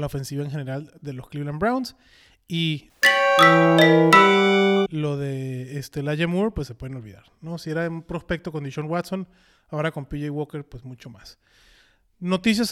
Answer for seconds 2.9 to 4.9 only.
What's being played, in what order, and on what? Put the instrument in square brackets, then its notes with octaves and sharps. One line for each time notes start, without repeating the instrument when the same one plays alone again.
[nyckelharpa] C#5 G5 [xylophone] A6 B6 F#7
[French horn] E3 [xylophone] D#6 E6 B6
[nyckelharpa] A#4 [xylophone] D#5 B6
[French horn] G3 [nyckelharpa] F#5 D6 [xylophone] B5 E6 B6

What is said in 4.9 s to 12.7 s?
lo de este, Elijah Moore, pues se pueden olvidar. ¿no? Si era un prospecto con Deshaun Watson, ahora con PJ Walker, pues mucho más. Noticias